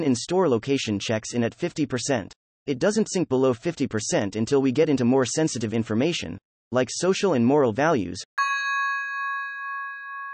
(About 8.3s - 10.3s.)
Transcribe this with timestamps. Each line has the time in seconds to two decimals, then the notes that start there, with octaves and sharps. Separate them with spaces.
8.38 C#6 G#6